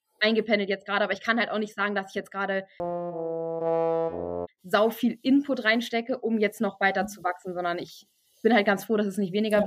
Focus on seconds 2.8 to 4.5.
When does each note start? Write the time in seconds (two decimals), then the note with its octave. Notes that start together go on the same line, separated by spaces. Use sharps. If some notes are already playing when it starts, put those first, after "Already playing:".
Already playing: F3
3.12 E3
3.61 E3
4.10 F2